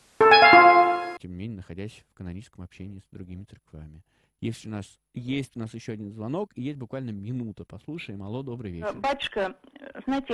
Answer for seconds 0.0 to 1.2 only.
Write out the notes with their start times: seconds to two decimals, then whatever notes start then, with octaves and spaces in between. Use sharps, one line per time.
0.21 A4
0.31 G#5
0.42 F5
0.53 F4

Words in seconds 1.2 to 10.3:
тем не менее, находясь в каноническом общении с другими церквами. Есть у нас, есть у нас еще один звонок, и есть буквально минута. Послушаем. Алло, добрый вечер. Батюшка, э, знаете,